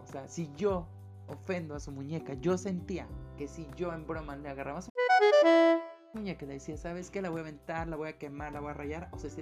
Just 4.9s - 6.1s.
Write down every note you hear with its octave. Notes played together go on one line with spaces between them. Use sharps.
B4
F#5
G#4
D5
E4